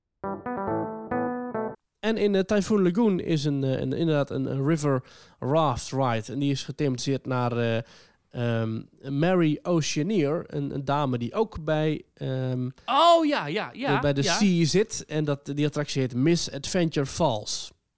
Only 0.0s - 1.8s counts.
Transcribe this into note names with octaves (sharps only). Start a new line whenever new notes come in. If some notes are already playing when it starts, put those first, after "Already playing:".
G2 E3 G3
B3
G3
A2 E3 A3
A2 E3 B3
B2 A3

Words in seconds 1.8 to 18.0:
En in de Typhoon Lagoon is een, eh, een, inderdaad een, een river raft ride. En die is gethematiseerd naar eh, ehm, Mary Oceaneer. Een, een dame die ook bij, ehm, Oh ja, ja, ja. eh, bij de ja. sea zit. En dat, die attractie heet Miss Adventure Falls.